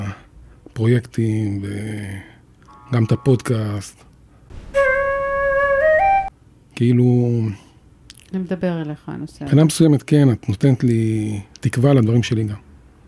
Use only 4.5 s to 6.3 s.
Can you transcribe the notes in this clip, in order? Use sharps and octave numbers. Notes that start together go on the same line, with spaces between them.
C#5
C5
C#5
D#5
G5